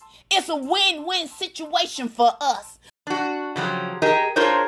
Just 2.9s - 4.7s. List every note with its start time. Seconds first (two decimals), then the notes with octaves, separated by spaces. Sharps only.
3.07 D4 F#4
3.56 C#3 F3 F#3 G4
4.02 G4 G#4 A#4 D#5
4.36 D4 F4 G#4 A#4 C5 C#5